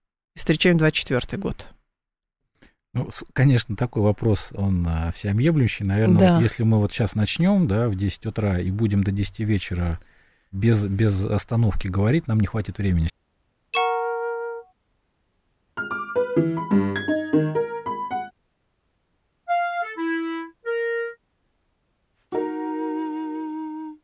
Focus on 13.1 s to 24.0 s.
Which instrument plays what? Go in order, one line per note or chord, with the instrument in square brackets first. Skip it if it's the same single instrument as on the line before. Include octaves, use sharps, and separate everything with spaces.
[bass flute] A#4 [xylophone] F#5 C#6 E7
[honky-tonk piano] F6
D6
B4
E3
B5
G2
G#6
D#4
D#3
A#4
B5
F#5
[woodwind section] F5
A4
E4
A#4
[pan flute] D#4 [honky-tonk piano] F#4 A#4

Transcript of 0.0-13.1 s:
И встречаем 24 год. Ну, конечно, такой вопрос, он а, всеобъемлющий. Наверное, да. вот если мы вот сейчас начнем, да, в 10 утра и будем до 10 вечера без, без остановки говорить, нам не хватит времени.